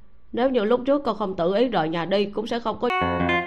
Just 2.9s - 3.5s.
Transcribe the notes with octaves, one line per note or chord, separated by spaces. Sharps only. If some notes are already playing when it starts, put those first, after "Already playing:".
Already playing: F#4
F2
F2
F4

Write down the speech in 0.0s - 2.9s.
Nếu như lúc trước con không tự ý rời nhà đi, cũng sẽ không có